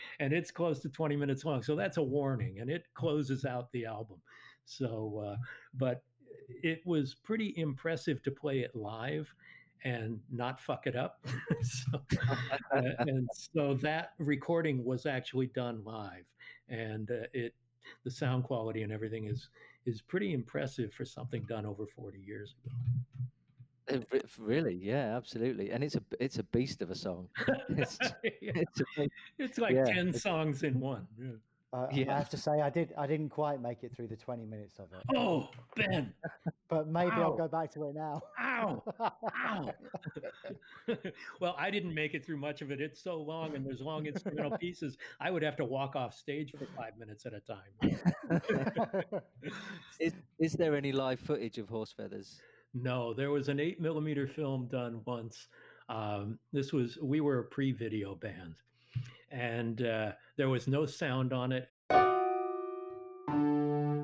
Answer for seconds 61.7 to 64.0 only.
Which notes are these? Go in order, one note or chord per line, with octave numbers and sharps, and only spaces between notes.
F4 F#4 D#5 F#5 D6
D3 A5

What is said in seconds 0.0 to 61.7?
and, it's close to 20 minutes long. So that's a warning. And it closes out the album. So, uh, but it was pretty impressive to play it live and not fuck it up. so, uh, and so that recording was actually done live. And uh, it the sound quality and everything is is pretty impressive for something done over 40 years ago. It, really, yeah, absolutely, and it's a it's a beast of a song. It's, yeah. it's, a, it's, like yeah, ten songs in one. Yeah. Uh, yeah. I have to say, I did. I didn't quite make it through the twenty minutes of it. Oh, Ben! but maybe Ow. I'll go back to it now. Ow! Ow! well, I didn't make it through much of it. It's so long, and there's long instrumental pieces. I would have to walk off stage for five minutes at a time. is, is there any live footage of horse feathers? No, there was an eight millimeter film done once. Um, this was we were a pre-video band and uh, there was no sound on it.